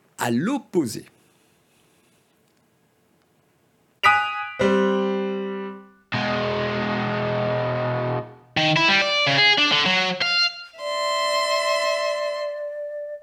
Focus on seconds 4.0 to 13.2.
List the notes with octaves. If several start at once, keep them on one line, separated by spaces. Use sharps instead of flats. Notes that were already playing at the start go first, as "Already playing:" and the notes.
G#5 D#6 F#6 B6 D7 F7
G3 C4
B2 G#3
D#3
E4
G3
D5
C#3
G#4
D4
D3
F#3
F5
D5 E5 C6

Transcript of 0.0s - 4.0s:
à l'opposé.